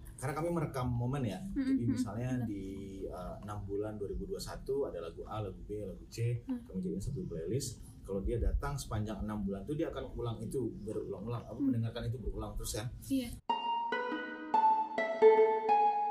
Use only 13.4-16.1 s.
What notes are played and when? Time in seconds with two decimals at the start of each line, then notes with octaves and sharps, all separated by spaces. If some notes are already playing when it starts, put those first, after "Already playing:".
13.49 A#5
13.92 B4
14.12 D#4
14.54 A5
14.98 E5
15.22 A4
15.37 A4
15.69 G#5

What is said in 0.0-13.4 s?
karena kami merekam momen ya jadi Mhm, misalnya benar. di uh, 6 bulan 2021 ada lagu A, lagu B, lagu C Hmm. kami jadiin satu playlist kalau dia datang sepanjang enam bulan itu dia akan ulang itu berulang-ulang apa mendengarkan itu berulang terus kan Iya.